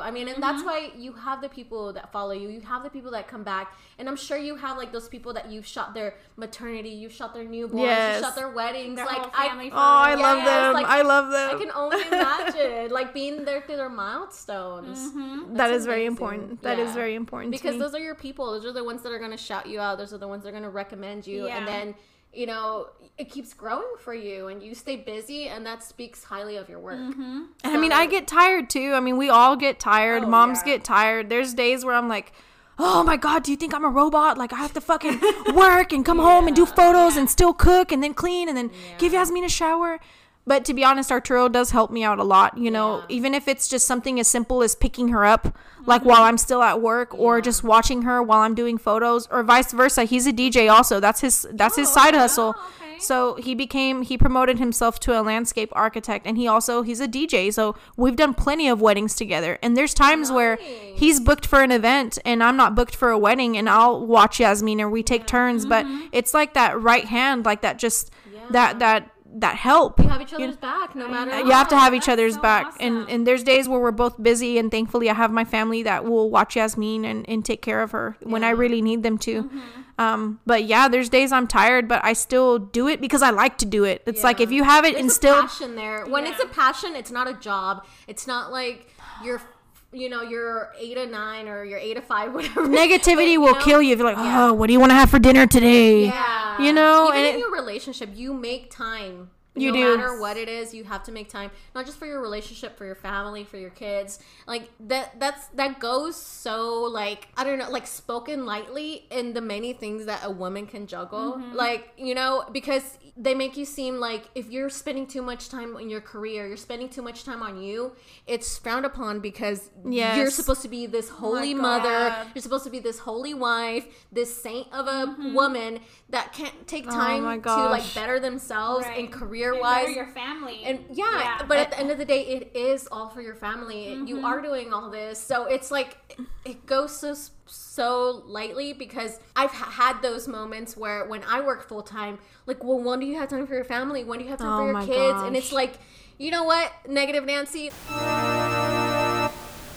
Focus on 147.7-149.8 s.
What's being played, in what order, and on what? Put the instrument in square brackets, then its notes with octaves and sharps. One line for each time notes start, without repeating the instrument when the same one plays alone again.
[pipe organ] A#2 D4 D#4 E6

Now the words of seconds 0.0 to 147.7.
I mean, and that's why you have the people that follow you. You have the people that come back, and I'm sure you have like those people that you've shot their maternity, you've shot their newborns, Yes. you shot their weddings. Their like whole I, family Oh, I photos. love them. like, I love them. I can only imagine like being there through their milestones. Mm-hmm. That's is very important. That is Yeah. very important to because me. those are your people. Those are the ones that are going to shout you out. Those are the ones that are going to recommend you, and Yeah. then you know it keeps growing for you, and you stay busy, and that speaks highly of your work. Mm-hmm. And I mean, I get tired too. I mean, we all get tired. Oh, Moms yeah. get tired. There's days where I'm like, oh my God, do you think I'm a robot? Like, I have to fucking work and come home and do photos and still cook and then clean and then give Yasmin a shower. But to be honest, Arturo does help me out a lot. You know, Yeah. even if it's just something as simple as picking her up, like mm-hmm. while I'm still at work, or just watching her while I'm doing photos, or vice versa. He's a DJ also. That's his. That's his Oh, side okay. hustle. Oh, okay. So he became he promoted himself to a landscape architect and he also he's a DJ. So we've done plenty of weddings together. And there's times where he's booked for an event and I'm not booked for a wedding and I'll watch Yasmin or we take turns, but mm-hmm. it's like that right hand like that just that that that help. You have each other's back, no matter. You have to have each other's so back, awesome. and and there's days where we're both busy, and thankfully I have my family that will watch Yasmin and, and take care of her when I really need them to. Mm-hmm. Um, but yeah, there's days I'm tired, but I still do it because I like to do it. It's like if you have it There's instilled, a passion there. When it's a passion, it's not a job. It's not like you're, you know, you're eight to nine or you're eight to five, whatever. negativity will know, kill you if you're like, Yeah. oh, what do you want to have for dinner today? Yeah, You know, even and in it- your relationship, you make time. You no do. matter what it is, you have to make time, not just for your relationship, for your family, for your kids. Like that. That's that goes so like I don't know, like spoken lightly in the many things that a woman can juggle. Mm-hmm. Like you know, because they make you seem like if you're spending too much time in your career, you're spending too much time on you. It's frowned upon because Yes. you're supposed to be this holy God. mother. You're supposed to be this holy wife, this saint of a woman that can't take time Mm-hmm. Oh to like better themselves Right. and career And wise. your family. And yeah, but at the end of the day, it is all for your family. You mm-hmm. are doing all this, so it's like it- it goes so so lightly because I've ha- had those moments where when I work full time, like, well, when do you have time for your family? When do you have time Oh for your my kids? And it's like. You know what, negative Nancy?